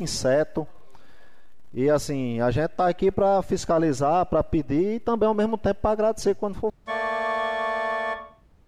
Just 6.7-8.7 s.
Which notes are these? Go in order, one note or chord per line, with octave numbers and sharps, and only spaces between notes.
A3 A#3 D5 C#6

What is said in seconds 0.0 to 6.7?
inseto. E assim, a gente está aqui para fiscalizar, para pedir e também ao mesmo tempo para agradecer quando for